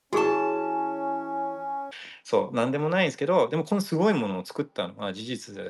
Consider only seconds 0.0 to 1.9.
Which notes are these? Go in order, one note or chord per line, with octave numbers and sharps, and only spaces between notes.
E3 C#4 F#4 G#4 A5 C#6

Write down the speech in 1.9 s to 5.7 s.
そう何でもないんですけどでもこのすごいものを作ったのは事実